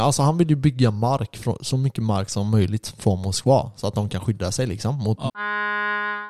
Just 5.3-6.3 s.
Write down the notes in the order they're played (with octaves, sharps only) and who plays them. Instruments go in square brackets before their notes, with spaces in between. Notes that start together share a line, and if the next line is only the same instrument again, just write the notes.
[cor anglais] G#3